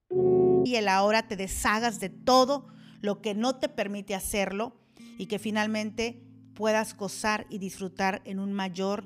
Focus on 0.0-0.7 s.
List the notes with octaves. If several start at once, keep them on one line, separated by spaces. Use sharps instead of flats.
E2 C3 F#3 A3 C4 F#4